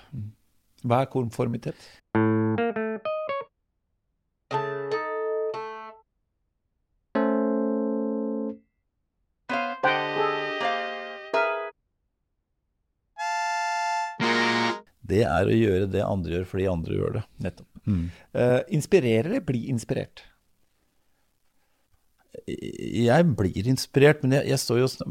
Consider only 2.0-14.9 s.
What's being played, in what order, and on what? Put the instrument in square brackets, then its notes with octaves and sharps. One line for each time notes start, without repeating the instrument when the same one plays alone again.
[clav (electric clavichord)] A2
A#3
A3
D#5
C#5
[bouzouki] C#3 A3 A5
D#4 A4
A3
[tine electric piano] A3 C#4 A4 C5
[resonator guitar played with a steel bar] B3 C#5 F5 [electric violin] C5
[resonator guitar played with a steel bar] D3 [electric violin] G4 D#5 [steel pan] C5 F#5 G5
[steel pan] G#4 A4
[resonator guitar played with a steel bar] A#3 C5 F5
[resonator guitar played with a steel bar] G#4 B4 E5 [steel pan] A#4
[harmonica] F5 A5
[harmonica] F#3 G#3 A#4 [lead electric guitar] A#3 F4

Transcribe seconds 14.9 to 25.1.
Det er å gjøre det andre gjør fordi andre gjør det. Nettopp. Mm. Eh, inspirere eller bli inspirert? Jeg blir inspirert, men jeg, jeg, står jo